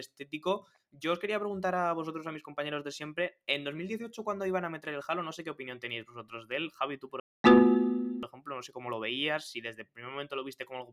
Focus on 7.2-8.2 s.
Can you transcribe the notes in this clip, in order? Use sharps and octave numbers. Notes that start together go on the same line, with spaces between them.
A3 B3 F4 F#4 B4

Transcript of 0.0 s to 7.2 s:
estético. Yo os quería preguntar a vosotros, a mis compañeros de siempre, en 2018 cuando iban a meter el Halo, no sé qué opinión tenéis vosotros de él, Javi, tú por